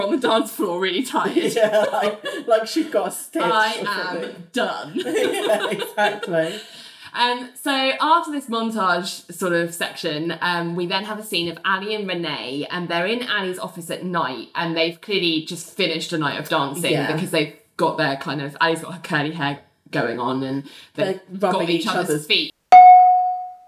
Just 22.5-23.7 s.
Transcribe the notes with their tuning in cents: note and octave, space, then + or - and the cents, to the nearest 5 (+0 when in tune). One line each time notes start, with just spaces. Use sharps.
F#5 -20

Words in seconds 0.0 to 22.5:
on the dance floor, really tired. yeah, like, like she's got a stitch. I am done. yeah, exactly. Um, so after this montage sort of section, um, we then have a scene of Ally and Renee, and they're in Ally's office at night, and they've clearly just finished a night of dancing Yeah. because they've got their kind of Ally's got her curly hair going on, and they've They're got rubbing each, each other's, other's feet.